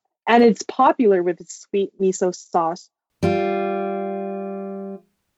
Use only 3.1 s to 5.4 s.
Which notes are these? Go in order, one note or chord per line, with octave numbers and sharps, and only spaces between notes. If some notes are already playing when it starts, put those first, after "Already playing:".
G3 F4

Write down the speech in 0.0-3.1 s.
and it's popular with its sweet miso sauce